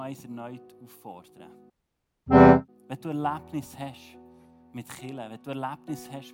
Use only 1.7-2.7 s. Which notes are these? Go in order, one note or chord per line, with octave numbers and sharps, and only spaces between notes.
E2 C3 E3 G3 C4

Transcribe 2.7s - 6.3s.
Wenn du Erlebnis hast mit Killen, wenn du Erlebnis hast